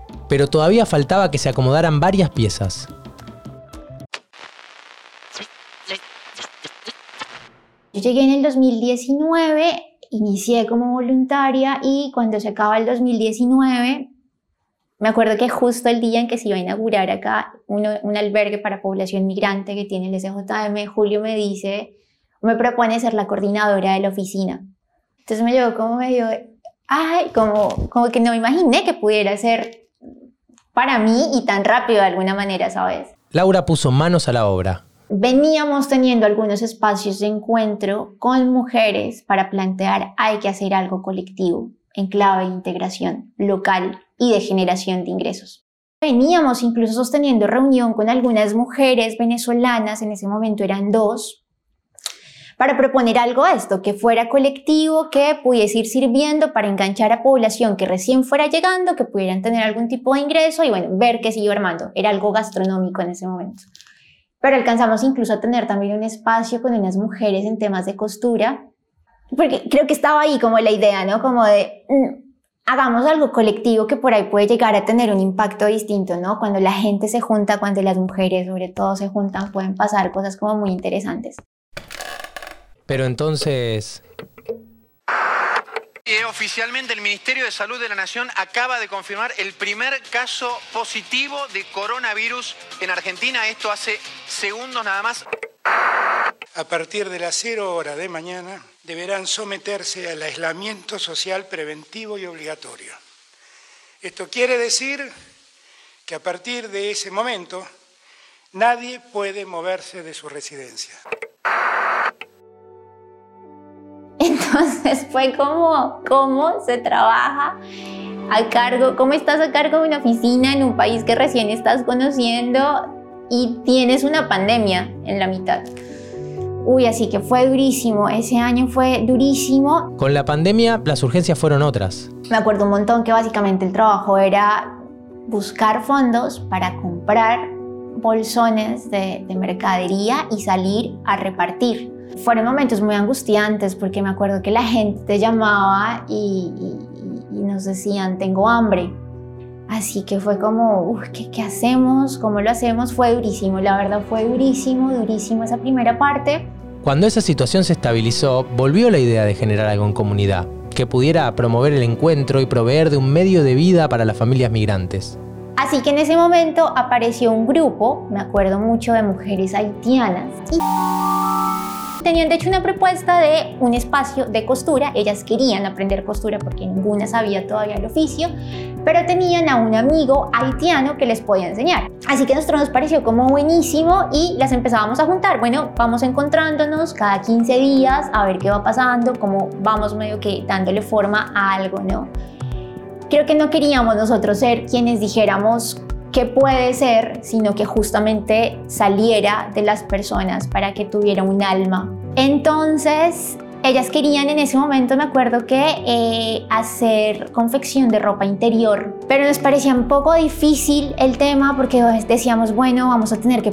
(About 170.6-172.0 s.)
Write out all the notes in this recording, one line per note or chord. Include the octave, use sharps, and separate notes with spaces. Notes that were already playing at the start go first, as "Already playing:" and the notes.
Already playing: F#3 D4 G5 A5 A#5
F#4 C#6
D6
F#4
E6
E6
A3 D#6
C#4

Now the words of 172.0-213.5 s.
tenían de hecho una propuesta de un espacio de costura. Ellas querían aprender costura porque ninguna sabía todavía el oficio, pero tenían a un amigo haitiano que les podía enseñar. Así que a nosotros nos pareció como buenísimo y las empezábamos a juntar. Bueno, vamos encontrándonos cada 15 días a ver qué va pasando, cómo vamos medio que dándole forma a algo, ¿no? Creo que no queríamos nosotros ser quienes dijéramos qué puede ser, sino que justamente saliera de las personas para que tuviera un alma. Entonces, ellas querían en ese momento, me acuerdo que eh, hacer confección de ropa interior, pero nos parecía un poco difícil el tema porque decíamos, bueno, vamos a tener que